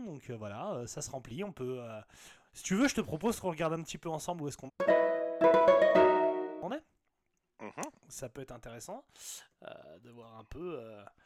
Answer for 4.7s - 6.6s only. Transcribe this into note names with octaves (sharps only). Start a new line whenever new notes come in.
C#5
E4 B4 D#5
E4 B4
B4
C#5
D#5
D#4 F#4 A#4 E5